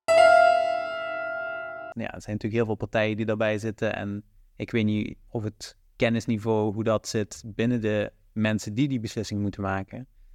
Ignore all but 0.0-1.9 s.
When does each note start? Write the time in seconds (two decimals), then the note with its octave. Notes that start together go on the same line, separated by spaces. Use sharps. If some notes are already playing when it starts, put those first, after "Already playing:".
0.08 E5
0.18 F5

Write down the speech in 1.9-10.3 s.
Ja, er zijn natuurlijk heel veel partijen die daarbij zitten en Ik weet niet of het kennisniveau, hoe dat zit binnen de mensen die die beslissing moeten maken.